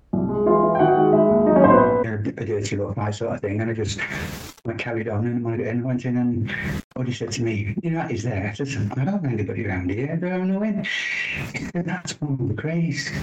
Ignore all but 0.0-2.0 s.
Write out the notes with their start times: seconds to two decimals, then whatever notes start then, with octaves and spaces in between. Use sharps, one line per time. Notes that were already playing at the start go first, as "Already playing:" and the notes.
0.13 C2
0.29 G#3
0.46 E3 F4 F5
0.63 E3
0.75 G5
0.79 D#3 F#4 F#5
0.97 G#3
1.13 G#3 E4 E5
1.29 D#2
1.46 F#3 D#4 D#5
1.56 C#4 C#5
1.64 A#1 C4 C5
1.72 B3 B4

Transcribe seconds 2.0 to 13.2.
a, a dirty look, my sort of thing. And I just I carried on and when I went in and Buddy said to me, you know, he's there. I said, I don't know anybody around here. I don't know. He said, that's one of the Krays.